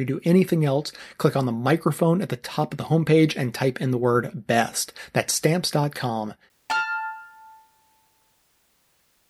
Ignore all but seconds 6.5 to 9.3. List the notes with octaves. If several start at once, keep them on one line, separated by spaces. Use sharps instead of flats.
A5 F6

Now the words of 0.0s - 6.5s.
you do anything else. Click on the microphone at the top of the homepage and type in the word BEST. That's Stamps.com.